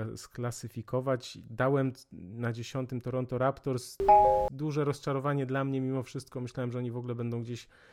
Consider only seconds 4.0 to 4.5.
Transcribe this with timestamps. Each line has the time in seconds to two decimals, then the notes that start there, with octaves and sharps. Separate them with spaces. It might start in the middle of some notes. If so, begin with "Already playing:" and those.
Already playing: G4
4.08 D#5 G#5
4.24 C5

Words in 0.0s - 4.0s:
sklasyfikować. Dałem na dziesiątym Toronto Raptors.